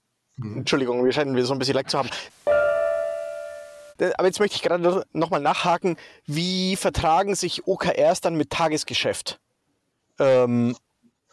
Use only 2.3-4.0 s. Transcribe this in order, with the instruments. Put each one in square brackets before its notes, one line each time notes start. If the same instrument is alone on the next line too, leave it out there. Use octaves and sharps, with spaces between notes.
[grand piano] D5 E5 F6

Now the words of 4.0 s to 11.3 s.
Aber jetzt möchte ich gerade nochmal nachhaken. Wie vertragen sich OKRs dann mit Tagesgeschäft? Ähm,